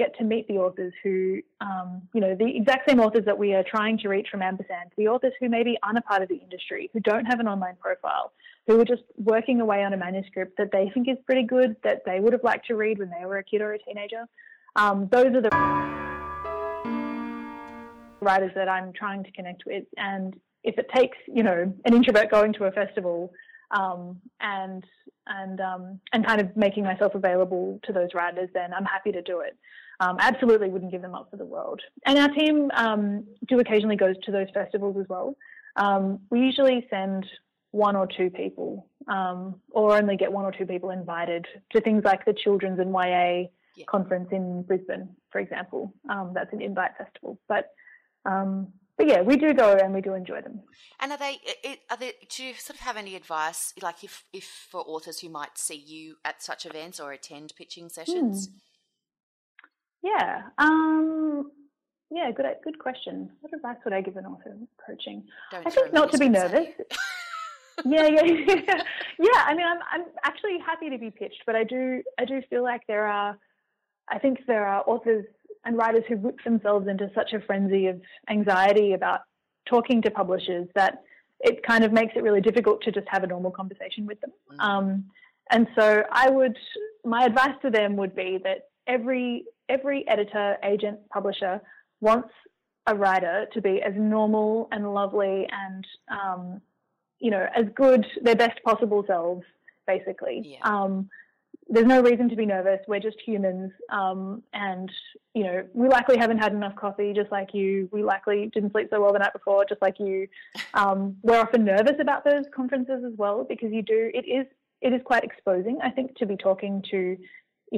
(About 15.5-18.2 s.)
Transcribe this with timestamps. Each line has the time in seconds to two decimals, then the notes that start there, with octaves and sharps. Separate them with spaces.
15.52 D2 D4 C#5 B5 D6 G#6
16.44 G#4 E5
16.85 A#3 D4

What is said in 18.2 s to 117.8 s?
writers that I'm trying to connect with. And if it takes, you know, an introvert going to a festival um, and and um, and kind of making myself available to those writers, then I'm happy to do it. Um, absolutely wouldn't give them up for the world. And our team um, do occasionally go to those festivals as well. Um, we usually send one or two people, um, or only get one or two people invited to things like the children's and YA yeah. conference in Brisbane, for example. Um, that's an invite festival. But um, but yeah, we do go and we do enjoy them. And are they? Are they? Do you sort of have any advice, like if if for authors who might see you at such events or attend pitching sessions? Hmm. Yeah. Um, yeah, good good question. What advice would I give an author approaching? Don't I think not to be nervous. yeah, yeah, yeah. yeah, I mean, I'm I'm actually happy to be pitched, but I do I do feel like there are, I think there are authors and writers who whip themselves into such a frenzy of anxiety about talking to publishers that it kind of makes it really difficult to just have a normal conversation with them. Mm. Um, and so I would, my advice to them would be that every every editor, agent, publisher wants a writer to be as normal and lovely and um, you know as good their best possible selves, basically. Yeah. Um, there's no reason to be nervous. We're just humans, um, and you know we likely haven't had enough coffee, just like you. We likely didn't sleep so well the night before, just like you. Um, we're often nervous about those conferences as well because you do. It is it is quite exposing, I think, to be talking to you